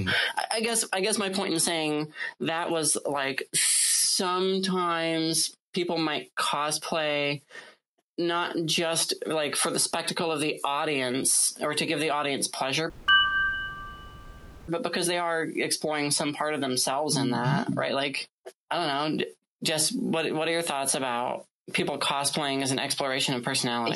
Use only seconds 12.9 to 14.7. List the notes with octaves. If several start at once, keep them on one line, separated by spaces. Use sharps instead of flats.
D6 G6 F#7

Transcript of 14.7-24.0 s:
but because they are exploring some part of themselves in that, mm-hmm. right? Like, I don't know, just what what are your thoughts about people cosplaying as an exploration of personality?